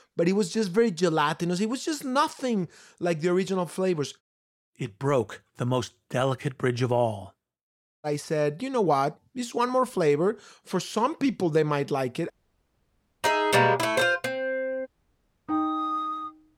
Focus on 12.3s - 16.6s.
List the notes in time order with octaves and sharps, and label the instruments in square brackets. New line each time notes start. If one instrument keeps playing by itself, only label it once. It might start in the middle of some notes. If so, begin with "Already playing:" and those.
[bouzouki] D#4 G#4 E5
B2 G3 G#3 A#3
A3 E4
F4 A4 C5
C4
[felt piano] D#4 G5 [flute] D#6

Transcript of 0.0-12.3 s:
but it was just very gelatinous. It was just nothing like the original flavors. It broke the most delicate bridge of all. I said, you know what? This one more flavor. For some people, they might like it.